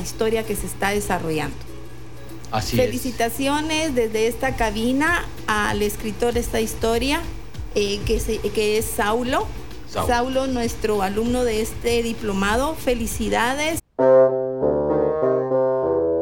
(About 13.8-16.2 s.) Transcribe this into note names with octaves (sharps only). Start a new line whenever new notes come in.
C3
C3
D2
D#3
C3
C3
E2